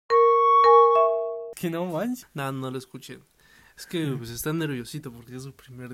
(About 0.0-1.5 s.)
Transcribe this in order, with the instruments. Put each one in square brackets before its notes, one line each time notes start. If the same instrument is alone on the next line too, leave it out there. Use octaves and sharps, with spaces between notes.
[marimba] A#4 [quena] C#6
[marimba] A#4 G#5
E5